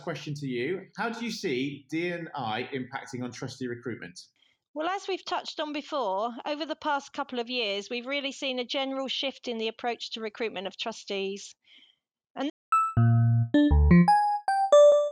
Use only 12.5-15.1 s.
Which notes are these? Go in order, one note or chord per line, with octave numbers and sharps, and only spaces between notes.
E6
A#2
D4
D2
F3
G#5
G5
D5
D5